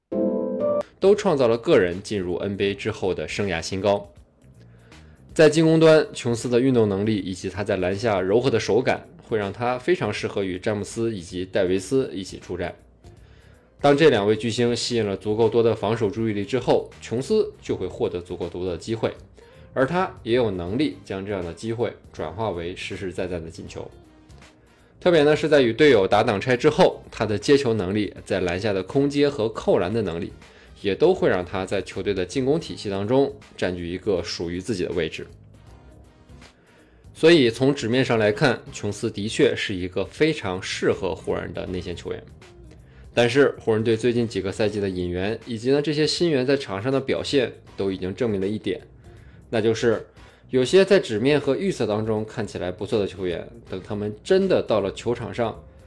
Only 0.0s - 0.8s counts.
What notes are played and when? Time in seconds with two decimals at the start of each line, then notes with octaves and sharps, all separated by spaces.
0.12 G3 G#3 B3 E4 A4 C5
0.59 A#4 D5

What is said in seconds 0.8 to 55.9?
都创造了个人进入 NBA 之后的生涯新高。在进攻端，琼斯的运动能力以及他在篮下柔和的手感，会让他非常适合与詹姆斯以及戴维斯一起出战。当这两位巨星吸引了足够多的防守注意力之后，琼斯就会获得足够多的机会，而他也有能力将这样的机会转化为实实在在的进球。特别呢是在与队友打挡拆之后，他的接球能力、在篮下的空接和扣篮的能力，也都会让他在球队的进攻体系当中占据一个属于自己的位置。所以从纸面上来看，琼斯的确是一个非常适合湖人的内线球员。但是湖人队最近几个赛季的引援，以及呢这些新援在场上的表现，都已经证明了一点，那就是有些在纸面和预测当中看起来不错的球员，等他们真的到了球场上，